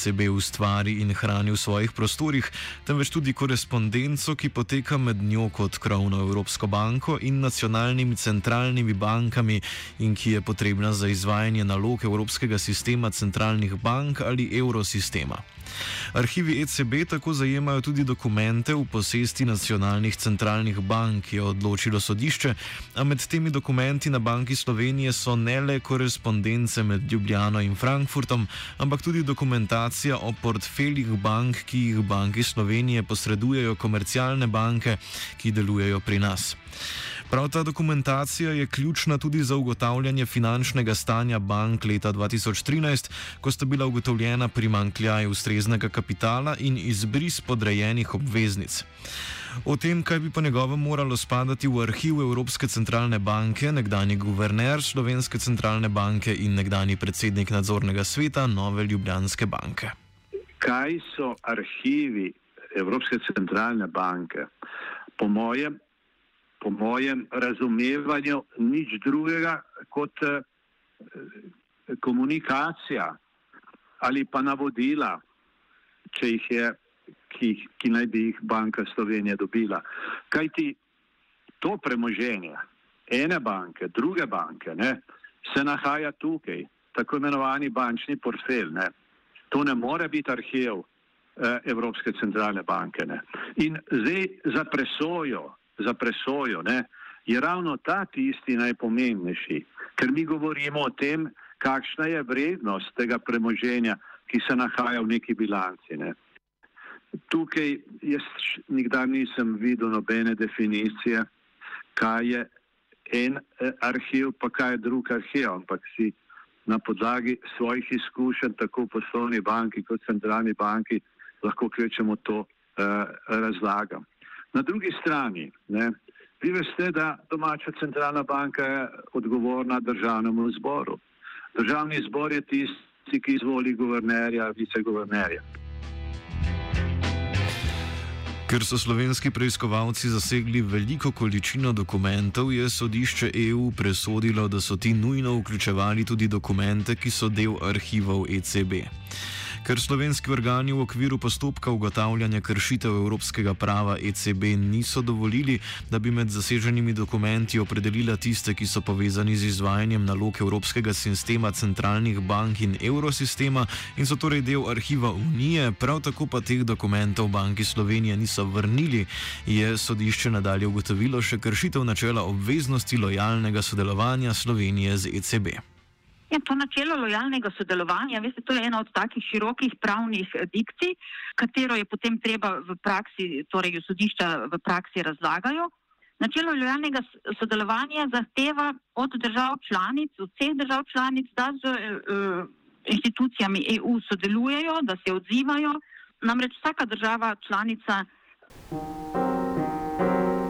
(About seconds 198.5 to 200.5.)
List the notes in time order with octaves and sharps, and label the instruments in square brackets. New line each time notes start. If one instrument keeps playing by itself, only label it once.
[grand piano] D#3
F#3 C4 G4 A#4
D#3
F#3 C4 G4 A#4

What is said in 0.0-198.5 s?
ECB ustvari in hrani v svojih prostorih, temveč tudi korespondenco, ki poteka med njo kot krovno Evropsko banko in nacionalnimi centralnimi bankami in ki je potrebna za izvajanje nalog Evropskega sistema centralnih bank ali evrosistema. Arhivi ECB tako zajemajo tudi dokumente v posesti nacionalnih centralnih bank, je odločilo sodišče, a med temi dokumenti na Banki Slovenije so ne le korespondence med Ljubljano in Frankfurtom, ampak tudi dokumentacija o portfeljih bank, ki jih Banki Slovenije posredujejo komercialne banke, ki delujejo pri nas. Prav ta dokumentacija je ključna tudi za ugotavljanje finančnega stanja bank leta 2013, ko sta bila ugotovljena primankljaj ustreznega kapitala in izbris podrejenih obveznic. O tem, kaj bi po njegovem moralo spadati v arhiv Evropske centralne banke, nekdani guverner Slovenske centralne banke in nekdani predsednik nadzornega sveta Nove Ljubljanske banke. Kaj so arhivi Evropske centralne banke? Po mojem, po mojem razumevanju nič drugega kot eh, komunikacija ali pa navodila, če jih je, ki, ki naj bi jih Banka Slovenije dobila. Kaj ti to premoženje ene banke, druge banke, ne, se nahaja tukaj, tako imenovani bančni portfelj. Ne. To ne more biti arhiv eh, Evropske centralne banke. Ne. In zdaj za presojo, za presojo ne, je ravno ta tisti najpomembnejši, ker mi govorimo o tem, kakšna je vrednost tega premoženja, ki se nahaja v neki bilanci. Ne. Tukaj jaz nikdar nisem videl nobene definicije, kaj je en eh, arhiv, pa kaj je drug arhiv, ampak si na podlagi svojih izkušenj, tako v poslovni banki kot centralni banki, lahko kvečemo to uh, razlagam. Na drugi strani, ne, vi veste, da domača centralna banka je odgovorna državnemu zboru. Državni zbor je tisti, ki izvoli guvernerja, viceguvernerja. Ker so slovenski preiskovalci zasegli veliko količino dokumentov, je sodišče EU presodilo, da so ti nujno vključevali tudi dokumente, ki so del arhivov ECB. Ker slovenski organi v okviru postopka ugotavljanja kršitev evropskega prava ECB niso dovolili, da bi med zaseženimi dokumenti opredelila tiste, ki so povezani z izvajanjem nalog Evropskega sistema centralnih bank in evrosistema in so torej del arhiva Unije, prav tako pa teh dokumentov Banki Slovenije niso vrnili, je sodišče nadalje ugotovilo še kršitev načela obveznosti lojalnega sodelovanja Slovenije z ECB. Ja, to načelo lojalnega sodelovanja, veste, to je ena od takih širokih pravnih eh, dikcij, katero je potem treba v praksi, torej v sodišča v praksi razlagajo. Načelo lojalnega sodelovanja zahteva od držav članic, od vseh držav članic, da z uh, inštitucijami EU sodelujejo, da se odzivajo. Namreč vsaka država članica Eh,